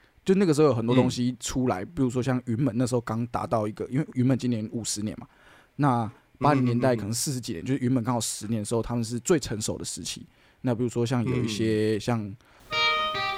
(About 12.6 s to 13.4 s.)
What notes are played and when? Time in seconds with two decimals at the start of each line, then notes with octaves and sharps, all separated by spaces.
12.73 A#4 D#5
13.15 G4